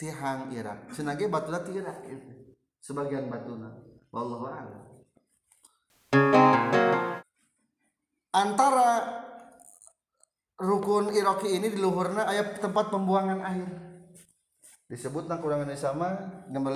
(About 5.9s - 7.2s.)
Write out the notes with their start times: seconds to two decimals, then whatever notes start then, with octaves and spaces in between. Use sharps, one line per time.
6.13 C#3
6.33 G#3 C4 D#4
6.53 A#2
6.73 F#3 A#3
6.92 F3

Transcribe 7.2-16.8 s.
Antara rukun iroki ini di luhurna ayat tempat pembuangan air. Disebutnya kurangan sama nomor